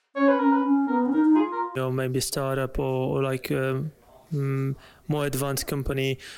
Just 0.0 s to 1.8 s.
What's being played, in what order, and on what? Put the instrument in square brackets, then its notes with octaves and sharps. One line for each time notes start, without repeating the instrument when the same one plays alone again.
[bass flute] C#4 [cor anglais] C#5
[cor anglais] B4
[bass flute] C#4 [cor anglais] A#4
[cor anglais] B4
[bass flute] C#4
[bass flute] B3 [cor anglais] A#4
[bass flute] C#4
[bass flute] D#4 [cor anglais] A#4
[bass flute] D#4
[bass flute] F4 [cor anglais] G#4
[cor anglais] A#4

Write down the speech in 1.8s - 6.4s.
or maybe a startup or, or like a um, more advanced company